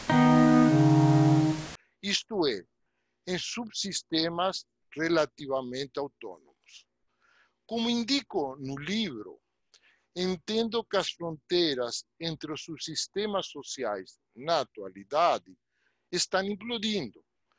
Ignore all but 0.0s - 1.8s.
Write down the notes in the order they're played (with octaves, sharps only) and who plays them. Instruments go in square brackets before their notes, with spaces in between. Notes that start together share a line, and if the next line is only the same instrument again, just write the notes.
[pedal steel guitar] D#3 D#4 [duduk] B3
[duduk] C#3